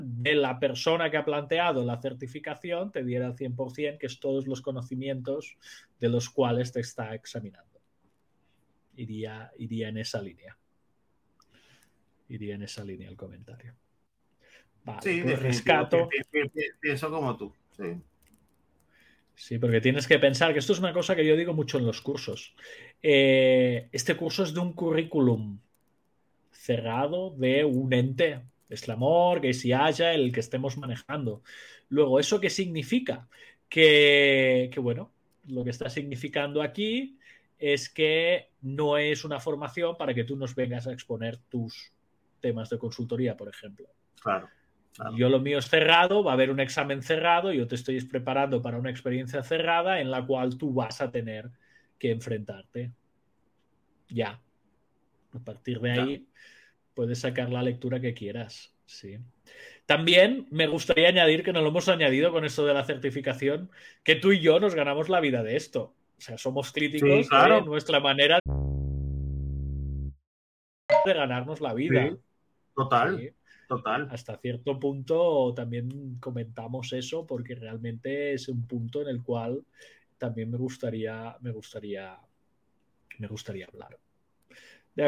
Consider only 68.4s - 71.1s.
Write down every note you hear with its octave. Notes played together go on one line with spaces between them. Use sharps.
C#2
D5 D#5 A#5